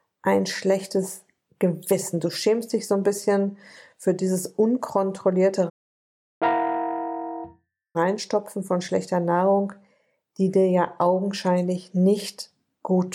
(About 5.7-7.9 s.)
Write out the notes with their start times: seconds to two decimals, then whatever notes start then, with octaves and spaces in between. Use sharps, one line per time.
6.42 E4 A#4 F5 F#5 A#5 B5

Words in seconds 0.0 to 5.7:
ein schlechtes Gewissen. Du schämst dich so ein bisschen für dieses unkontrollierte